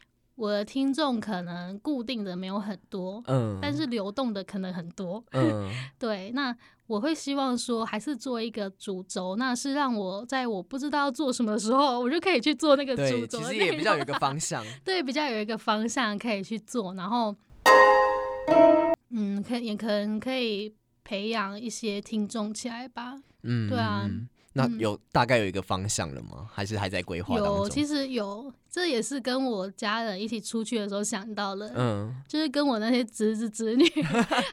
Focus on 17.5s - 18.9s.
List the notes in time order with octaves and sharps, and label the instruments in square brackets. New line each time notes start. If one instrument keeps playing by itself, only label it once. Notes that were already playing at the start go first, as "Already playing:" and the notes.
[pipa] G#4 C5 A#5
[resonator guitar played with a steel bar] D#4 E4